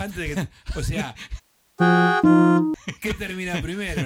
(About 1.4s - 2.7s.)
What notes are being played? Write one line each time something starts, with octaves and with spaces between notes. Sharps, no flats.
F3 F#4 G#4 G5
F3 D#4 F4